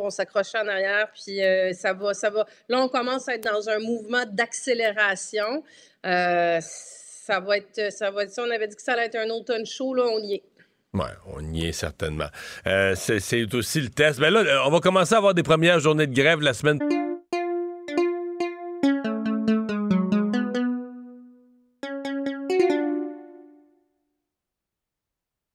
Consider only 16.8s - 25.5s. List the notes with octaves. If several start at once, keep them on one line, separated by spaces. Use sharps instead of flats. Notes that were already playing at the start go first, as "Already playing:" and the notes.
Already playing: D4
F4
F4
D4
F4
F4
C#4
A3
A3
A3
G#3
F#3
G#3
B3
B3
C#4
C#4
C#4
F#4
F4
D4